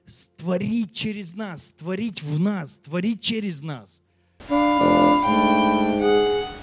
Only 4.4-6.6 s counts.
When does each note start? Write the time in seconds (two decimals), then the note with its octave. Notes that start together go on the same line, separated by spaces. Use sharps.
4.50 D4 F5 B5
4.79 F1 D4
5.25 G#2 A3 D4 G5
6.01 G#4 F#5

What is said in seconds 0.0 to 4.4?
творить через нас, творить в нас, творить через нас.